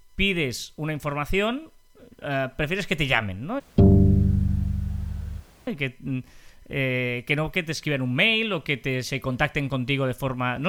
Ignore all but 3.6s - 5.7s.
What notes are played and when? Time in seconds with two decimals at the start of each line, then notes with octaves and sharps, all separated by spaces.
3.78 D1 G2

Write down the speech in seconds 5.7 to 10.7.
Y que, mm, que no que te escriban un mail o que te, se contacten contigo de forma...